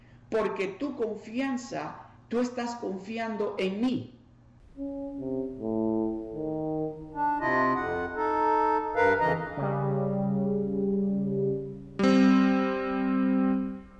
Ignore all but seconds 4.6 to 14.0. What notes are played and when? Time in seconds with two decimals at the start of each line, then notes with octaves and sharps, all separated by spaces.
4.77 C#4
5.20 C3
5.60 A2
6.33 D#3
7.15 D4
7.41 C3 E4 F4 D#5
7.75 F2 F#5
8.16 D#4 A4
8.96 G2 A#4 B4 F5
9.20 F2 C#3 E3 D#5 A#5
9.57 C#3 G3
11.99 G3 C4